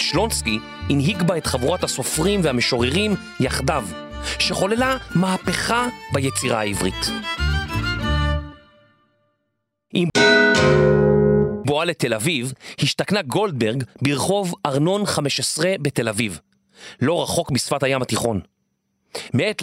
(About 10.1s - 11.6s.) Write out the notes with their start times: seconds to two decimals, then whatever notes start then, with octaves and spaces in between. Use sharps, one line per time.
10.15 G#3 B3 D#4 E5
10.55 D2 G#2 G#3